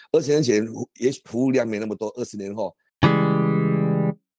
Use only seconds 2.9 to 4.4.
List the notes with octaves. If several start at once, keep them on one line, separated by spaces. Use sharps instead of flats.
C#3 E3 G3 G#3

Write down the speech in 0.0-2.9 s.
二十年前也许服务量没那么多，二十年后